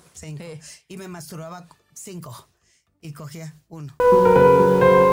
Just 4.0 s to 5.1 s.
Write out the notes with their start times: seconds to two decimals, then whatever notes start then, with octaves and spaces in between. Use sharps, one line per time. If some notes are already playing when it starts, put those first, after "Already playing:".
Already playing: B4
4.12 F#3
4.25 A#4
4.36 C#3 B4
4.59 F#3
4.81 C#3 C5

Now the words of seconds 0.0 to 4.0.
Cinco. Sí. Y me masturbaba cinco. Y cogía uno.